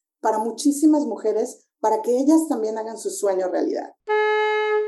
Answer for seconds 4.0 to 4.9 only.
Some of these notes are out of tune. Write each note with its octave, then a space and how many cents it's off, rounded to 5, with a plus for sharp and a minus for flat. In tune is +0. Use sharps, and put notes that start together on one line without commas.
G#4 +45